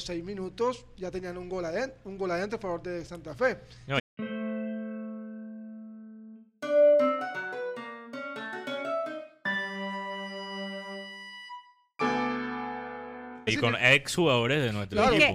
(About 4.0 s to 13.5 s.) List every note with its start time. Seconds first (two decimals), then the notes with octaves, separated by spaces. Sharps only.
4.19 A3 C5
6.62 D4
6.99 C4
7.21 F#5
7.34 F#3
7.52 B4
7.76 A#3
8.13 C#4
8.36 A3
8.53 F#4
8.67 C#4
8.85 E5
9.06 D#4
9.45 G3 B5 A6
11.99 D2 B3 A4 G#5 D6 D7